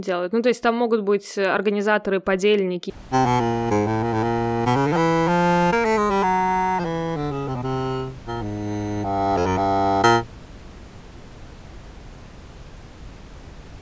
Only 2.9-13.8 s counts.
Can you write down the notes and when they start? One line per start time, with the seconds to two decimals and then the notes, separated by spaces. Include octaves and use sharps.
3.13 C3
3.26 B2
3.40 A#2
3.71 G#2
3.87 A2
4.03 A#2
4.13 A2
4.23 A#2
4.66 B2
4.76 C#3
4.87 D3
4.93 F3
4.97 E3
5.28 F3
5.72 A#3
5.85 A3
5.98 G#3
6.10 G3
6.23 F#3
6.79 F3
6.85 E3
7.16 D3
7.32 C#3
7.48 C3
7.56 B2
7.63 C3
8.27 A#2
8.42 G#2
9.04 G2
9.37 F2
9.46 F#2
9.58 G2
10.04 A#2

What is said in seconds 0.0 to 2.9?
делают. Ну, то есть там могут быть организаторы, подельники,